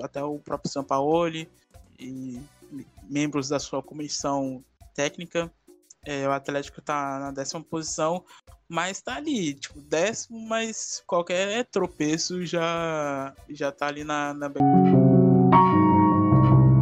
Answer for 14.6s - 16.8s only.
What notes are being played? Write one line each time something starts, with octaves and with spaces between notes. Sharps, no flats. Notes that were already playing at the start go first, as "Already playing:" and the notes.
Already playing: C#3 F#5
F#3
C3
F#3
F#3
F#3 A#5 C#6
G#2
G#2
G#2
C2
C2